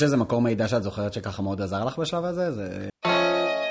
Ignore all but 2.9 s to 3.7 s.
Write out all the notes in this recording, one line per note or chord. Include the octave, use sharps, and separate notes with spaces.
F3 A3 C#4 D#5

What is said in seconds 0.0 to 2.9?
איזה מקור מידע שאת זוכרת שככה מאוד עזר לך בשלב הזה? זה